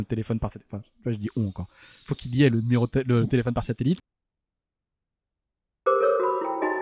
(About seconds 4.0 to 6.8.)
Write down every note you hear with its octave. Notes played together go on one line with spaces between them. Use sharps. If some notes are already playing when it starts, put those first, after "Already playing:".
G4 A#4 C5 D6
A4 A#4 C#5 E6
F#4 B5
E4 G5
D#4 F#4 D#5 G#5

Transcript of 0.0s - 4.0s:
téléphone par satellite. Enfin, là, je dis on encore. Il faut qu'il y ait le numéro le téléphone par satellite.